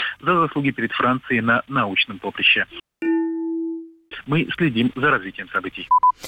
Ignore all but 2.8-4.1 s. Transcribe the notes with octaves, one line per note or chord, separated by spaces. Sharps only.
E4